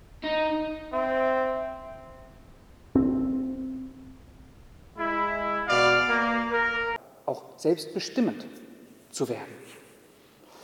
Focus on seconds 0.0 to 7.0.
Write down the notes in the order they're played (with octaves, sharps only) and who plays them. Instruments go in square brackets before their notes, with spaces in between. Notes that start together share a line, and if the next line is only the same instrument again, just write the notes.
[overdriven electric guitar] D#4
[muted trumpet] C4 [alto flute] E5
[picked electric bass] C4
[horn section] G#3 E4
B2 D5 F5
A#3
A#4